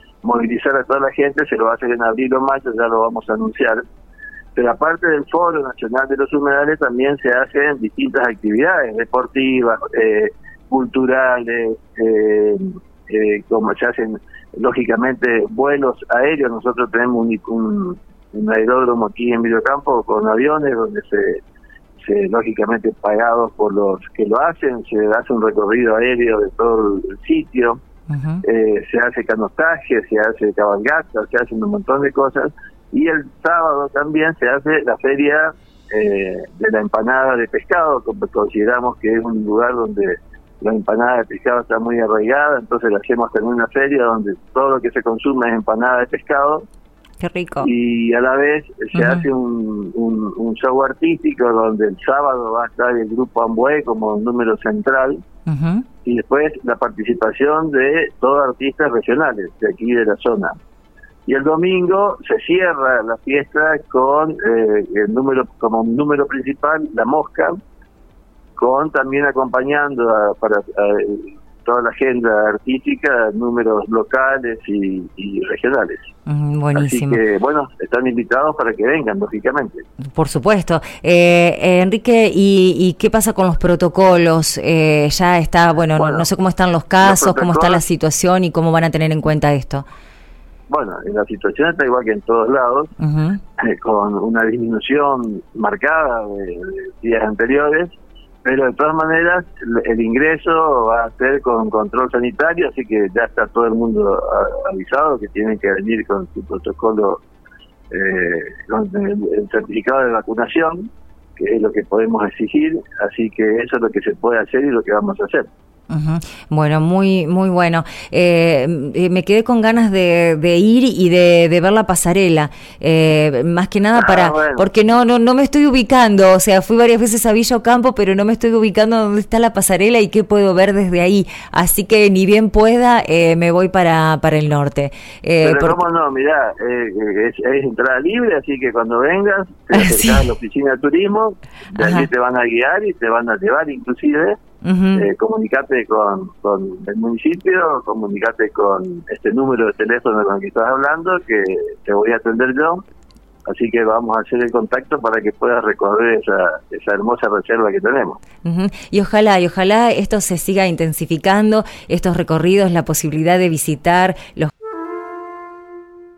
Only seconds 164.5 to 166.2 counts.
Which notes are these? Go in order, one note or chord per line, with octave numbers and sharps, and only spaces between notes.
A4
E4
F4